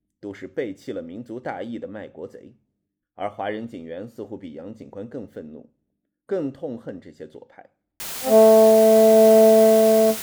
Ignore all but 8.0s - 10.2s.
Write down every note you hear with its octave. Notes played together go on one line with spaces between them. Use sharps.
C4
A3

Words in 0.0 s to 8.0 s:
都是背弃了民族大义的卖国贼。而华人警员似乎比杨警官更愤怒，更痛恨这些左派。